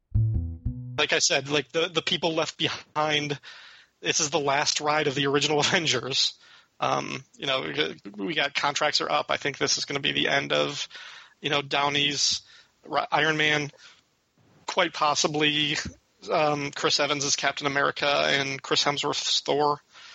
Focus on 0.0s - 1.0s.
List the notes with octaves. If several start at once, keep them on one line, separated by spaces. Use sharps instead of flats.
A2
E2
B2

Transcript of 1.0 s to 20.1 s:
like I said, like the the people left behind. This is the last ride of the original Avengers. Um, you know, we got contracts are up. I think this is going to be the end of, you know, Downey's Iron Man, quite possibly um, Chris Evans as Captain America and Chris Hemsworth's Thor.